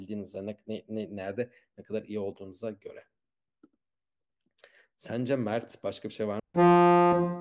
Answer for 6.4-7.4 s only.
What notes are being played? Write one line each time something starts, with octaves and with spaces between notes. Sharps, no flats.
F3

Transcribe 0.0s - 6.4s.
bildiğinize, ne, ne, ne, nerede ne kadar iyi olduğunuza göre. Sence Mert başka bir şey var